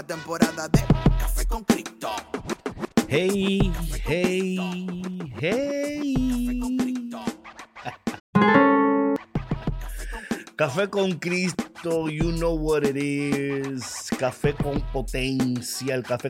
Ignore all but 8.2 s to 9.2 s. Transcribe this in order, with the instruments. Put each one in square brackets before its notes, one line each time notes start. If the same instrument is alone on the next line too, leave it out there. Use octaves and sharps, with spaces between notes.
[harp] G#3
G#4
A4
C#4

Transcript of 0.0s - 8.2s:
temporada de Café con Cristo. Hey, hey, hey.